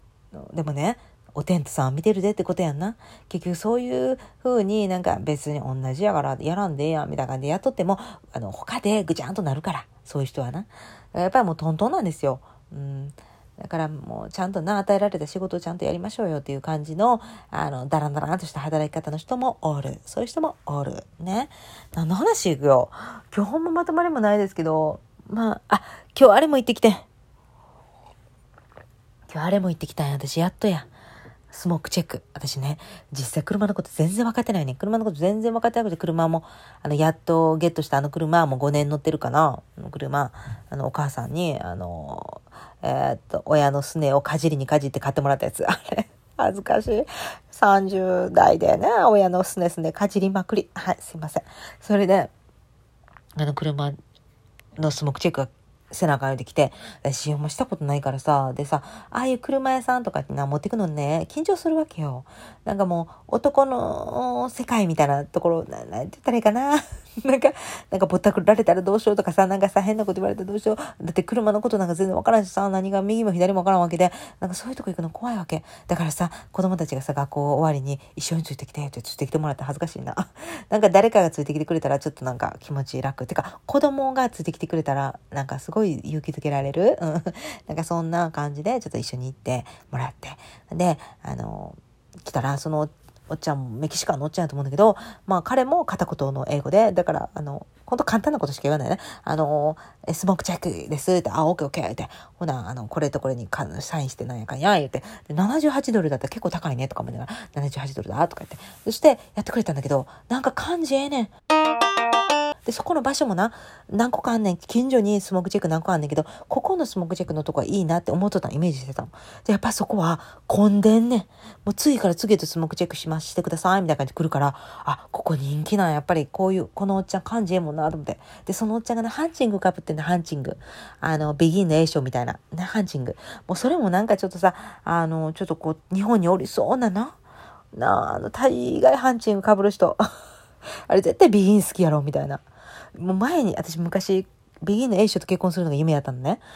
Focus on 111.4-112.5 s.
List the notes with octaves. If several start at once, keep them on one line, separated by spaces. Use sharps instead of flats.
D#4
A#3
G4
A#3
G4
D4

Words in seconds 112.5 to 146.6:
で、そこの場所もな、何個かあんねん。近所にスモークチェック何個あんねんけど、ここのスモークチェックのとこはいいなって思っとったイメージしてたの。で、やっぱそこは混んでんねん。もう次から次へとスモークチェックしましてくださいみたいな感じで来るから、あ、ここ人気なんやっぱりこういう、このおっちゃん感じええもんなと思って。で、そのおっちゃんがね、ハンチングかぶってんの、ハンチング。あの、ビギンの A 賞みたいな、ね、ハンチング。もうそれもなんかちょっとさ、あの、ちょっとこう、日本におりそうなな。なあ、あの、大概ハンチングかぶる人。あれ絶対ビギン好きやろ、みたいな。もう前に、私昔、ビギンの A 賞と結婚するのが夢やったのね。